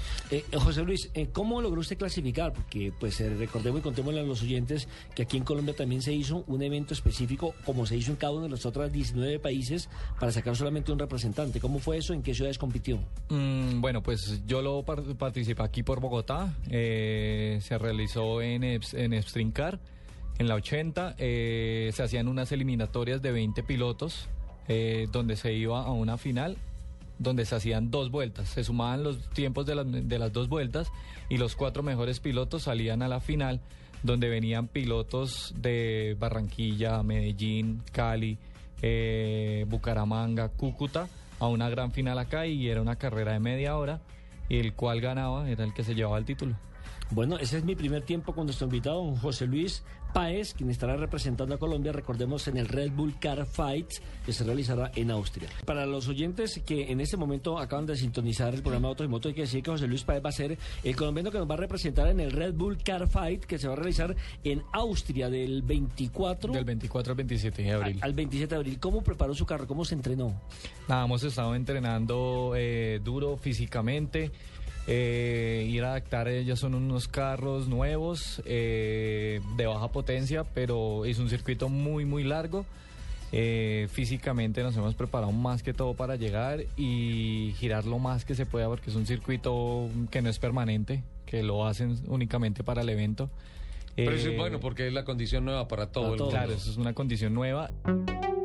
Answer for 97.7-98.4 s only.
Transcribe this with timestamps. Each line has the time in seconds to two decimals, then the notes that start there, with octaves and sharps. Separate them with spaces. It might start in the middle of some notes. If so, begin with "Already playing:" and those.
Already playing: G1
97.85 G2 F#3
98.08 G1 F#4
98.22 G4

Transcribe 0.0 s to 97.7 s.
Eh, José Luis, eh, ¿cómo logró usted clasificar? Porque pues eh, recordemos y contémosle a los oyentes que aquí en Colombia también se hizo un evento específico, como se hizo en cada uno de los otros 19 países, para sacar solamente un representante. ¿Cómo fue eso? ¿En qué ciudades compitió? Mm, bueno, pues yo lo par- participé aquí por Bogotá, eh, se realizó en, Eps- en Epstrincar, en la 80, eh, se hacían unas eliminatorias de 20 pilotos, eh, donde se iba a una final, donde se hacían dos vueltas, se sumaban los tiempos de las, de las dos vueltas y los cuatro mejores pilotos salían a la final, donde venían pilotos de Barranquilla, Medellín, Cali, eh, Bucaramanga, Cúcuta, a una gran final acá y era una carrera de media hora y el cual ganaba era el que se llevaba el título. Bueno, ese es mi primer tiempo con nuestro invitado, don José Luis Páez, quien estará representando a Colombia, recordemos, en el Red Bull Car Fight que se realizará en Austria. Para los oyentes que en este momento acaban de sintonizar el programa Autos y Motos, hay que decir que José Luis Páez va a ser el colombiano que nos va a representar en el Red Bull Car Fight que se va a realizar en Austria del 24 Del 24 al 27 de abril. al 27 de abril. ¿Cómo preparó su carro? ¿Cómo se entrenó? Nada, hemos estado entrenando eh, duro físicamente. Eh, ir a adaptar, eh, ya son unos carros nuevos eh, de baja potencia, pero es un circuito muy, muy largo. Eh, físicamente nos hemos preparado más que todo para llegar y girar lo más que se pueda porque es un circuito que no es permanente, que lo hacen únicamente para el evento. Pero eso Eh, es bueno porque es la condición nueva para todo para el mundo. Claro, eso es una condición nueva.